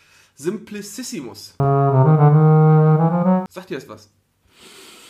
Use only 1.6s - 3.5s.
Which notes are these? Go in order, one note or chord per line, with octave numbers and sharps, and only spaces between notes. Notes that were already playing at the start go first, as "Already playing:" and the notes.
Already playing: C#3
C3
D#3
D3
D#3
E3
F3
F#3